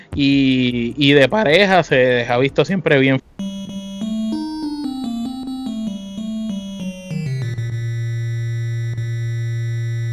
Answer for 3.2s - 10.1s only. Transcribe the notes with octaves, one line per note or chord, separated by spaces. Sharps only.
G3
G3
A3
D#4
D4
C4
A#3
C4
C4
A3
G3
A3
G3
F#3
D#3
C3
A#2
A#2
A#2
A#2